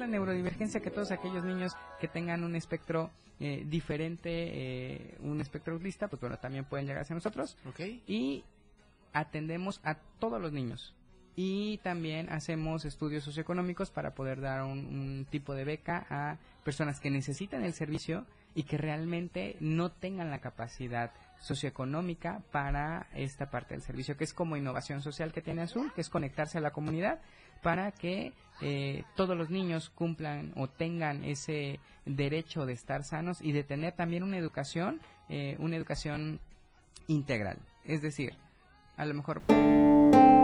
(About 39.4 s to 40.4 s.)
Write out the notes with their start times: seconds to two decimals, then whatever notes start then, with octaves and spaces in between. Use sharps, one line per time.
39.49 G2 D3 A3 D4
40.13 C4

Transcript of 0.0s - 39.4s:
la neurodivergencia? Que todos aquellos niños que tengan un espectro eh, diferente, eh, un espectro autista, pues bueno, también pueden llegar hacia nosotros. Y atendemos a todos los niños. Y también hacemos estudios socioeconómicos para poder dar un, un tipo de beca a personas que necesitan el servicio y que realmente no tengan la capacidad socioeconómica para esta parte del servicio, que es como innovación social que tiene Azul, que es conectarse a la comunidad para que eh, todos los niños cumplan o tengan ese derecho de estar sanos y de tener también una educación, eh, una educación integral. Es decir, a lo mejor